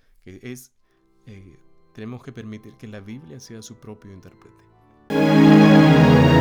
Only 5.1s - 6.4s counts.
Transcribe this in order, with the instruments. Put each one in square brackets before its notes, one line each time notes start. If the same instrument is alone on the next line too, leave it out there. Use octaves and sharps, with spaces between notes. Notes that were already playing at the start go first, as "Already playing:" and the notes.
Already playing: [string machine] D#3 G#3 C#4 G#5
E2 C#3 E3 A#5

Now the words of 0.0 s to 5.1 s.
que es eh, tenemos que permitir que la Biblia sea su propio intérprete.